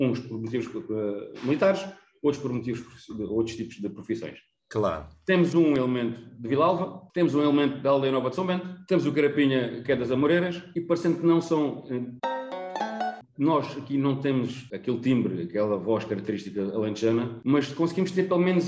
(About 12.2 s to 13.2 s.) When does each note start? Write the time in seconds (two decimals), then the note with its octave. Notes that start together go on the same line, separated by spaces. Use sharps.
12.23 C4 A#5
12.52 F#3
12.76 A5
12.80 A3 G#5
13.00 F#5